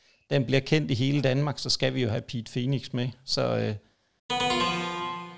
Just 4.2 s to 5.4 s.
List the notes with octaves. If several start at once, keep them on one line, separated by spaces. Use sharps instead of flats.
B3
B3
F4
F3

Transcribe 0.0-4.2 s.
den bliver kendt i hele Danmark, så skal vi jo have Pete Phoenix med. Så, øh,